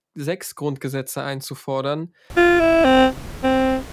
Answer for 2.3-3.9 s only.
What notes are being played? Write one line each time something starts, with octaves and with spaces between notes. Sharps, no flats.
F4
E4
C4
C4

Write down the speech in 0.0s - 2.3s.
sechs Grundgesetze einzufordern,